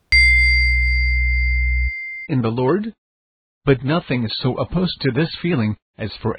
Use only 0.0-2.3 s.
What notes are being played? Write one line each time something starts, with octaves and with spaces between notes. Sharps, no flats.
B1 C7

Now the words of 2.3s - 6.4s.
in the Lord? But nothing is so opposed to this feeling, as for